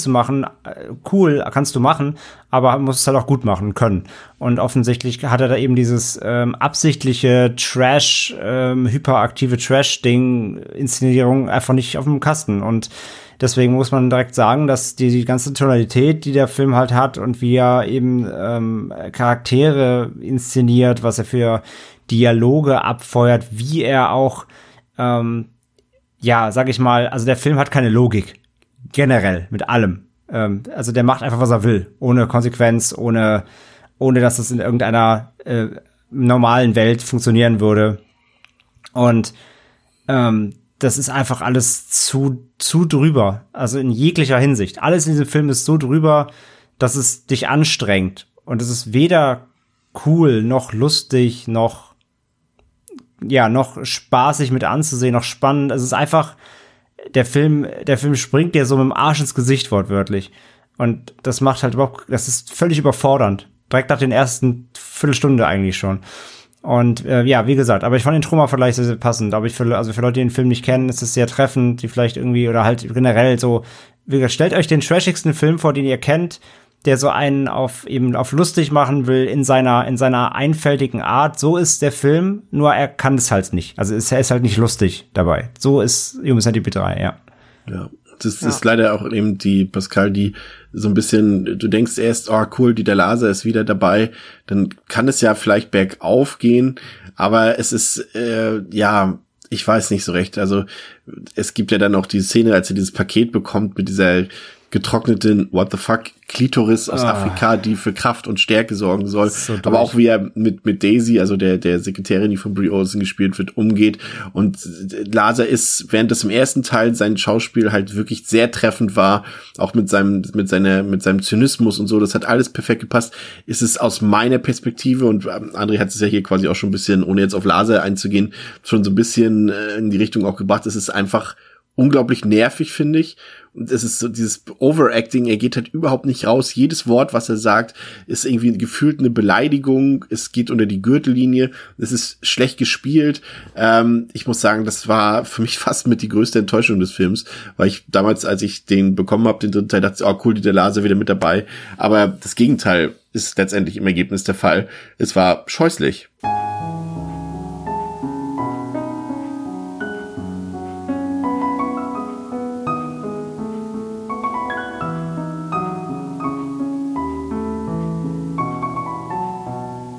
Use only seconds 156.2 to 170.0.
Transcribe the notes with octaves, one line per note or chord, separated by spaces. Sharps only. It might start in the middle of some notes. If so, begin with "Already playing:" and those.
G#2 G#5
E3
C#2
F#3
G#3 A5
C#3
B2 B5
D#4
C#4
F#3
G#3 F#6
F#2
F#3
C#4
B3 B5
B5
B3 C#6
E6
G#3 D#6
B3
D#3 D#6
G#3
A3
A3
B3 C#6
C#6
B5
B3 G#6
F#6
E3 E6
D#4
F#3 D#6
C#3
D#6
C#3 C#6
C#4
D#2 B5
A3
E3
C#3
B2 C#6
C#6
B2 C#6
B5
F#3 A5
B2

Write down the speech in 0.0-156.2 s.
zu machen, äh, cool, kannst du machen, aber muss es halt auch gut machen können. Und offensichtlich hat er da eben dieses ähm, absichtliche Trash, ähm, hyperaktive Trash-Ding, Inszenierung einfach nicht auf dem Kasten. Und Deswegen muss man direkt sagen, dass die, die ganze Tonalität, die der Film halt hat und wie er eben ähm, Charaktere inszeniert, was er für Dialoge abfeuert, wie er auch, ähm, ja, sag ich mal, also der Film hat keine Logik. Generell, mit allem. Ähm, also der macht einfach, was er will. Ohne Konsequenz, ohne, ohne dass es in irgendeiner äh, normalen Welt funktionieren würde. Und ähm, das ist einfach alles zu, zu drüber. Also in jeglicher Hinsicht. Alles in diesem Film ist so drüber, dass es dich anstrengt. Und es ist weder cool, noch lustig, noch, ja, noch spaßig mit anzusehen, noch spannend. Es ist einfach, der Film, der Film springt dir so mit dem Arsch ins Gesicht, wortwörtlich. Und das macht halt überhaupt, das ist völlig überfordernd. Direkt nach den ersten Viertelstunde eigentlich schon. Und äh, ja, wie gesagt, aber ich fand den Troma-Vergleich sehr, sehr passend. Aber ich für, also für Leute, die den Film nicht kennen, ist es sehr treffend, die vielleicht irgendwie, oder halt generell so, wie gesagt, stellt euch den trashigsten Film vor, den ihr kennt, der so einen auf eben auf lustig machen will in seiner in seiner einfältigen Art. So ist der Film, nur er kann es halt nicht. Also ist, er ist halt nicht lustig dabei. So ist Human Centipede 3, ja. Ja, das ja. ist leider auch eben die Pascal, die so ein bisschen, du denkst erst, oh cool, die der Laser ist wieder dabei, dann kann es ja vielleicht bergauf gehen, aber es ist, äh, ja, ich weiß nicht so recht. Also es gibt ja dann auch die Szene, als er dieses Paket bekommt mit dieser getrockneten What the fuck Klitoris aus ah. Afrika, die für Kraft und Stärke sorgen soll. So aber auch wie er mit, mit Daisy, also der, der Sekretärin, die von Brie Olsen gespielt wird, umgeht. Und Laser ist, während das im ersten Teil sein Schauspiel halt wirklich sehr treffend war, auch mit seinem, mit seiner, mit seinem Zynismus und so, das hat alles perfekt gepasst, ist es aus meiner Perspektive, und ähm, André hat es ja hier quasi auch schon ein bisschen, ohne jetzt auf Laser einzugehen, schon so ein bisschen äh, in die Richtung auch gebracht, es ist einfach unglaublich nervig, finde ich. Es ist so dieses Overacting, er geht halt überhaupt nicht raus. Jedes Wort, was er sagt, ist irgendwie gefühlt eine Beleidigung. Es geht unter die Gürtellinie. Es ist schlecht gespielt. Ähm, ich muss sagen, das war für mich fast mit die größte Enttäuschung des Films, weil ich damals, als ich den bekommen habe, den dritten Teil, dachte, oh cool, die der Laser wieder mit dabei. Aber das Gegenteil ist letztendlich im Ergebnis der Fall. Es war scheußlich.